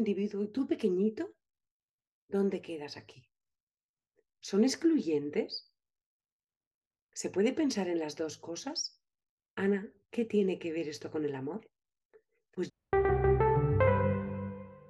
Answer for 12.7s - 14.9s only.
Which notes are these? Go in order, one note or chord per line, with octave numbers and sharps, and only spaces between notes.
C2 G4
G4
C2 F#4
C2 G4
C2 A4
D3
G2
C5
G3 B4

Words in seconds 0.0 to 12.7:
individuo, y tú pequeñito, ¿dónde quedas aquí? ¿Son excluyentes? ¿Se puede pensar en las dos cosas? Ana, ¿qué tiene que ver esto con el amor? Pues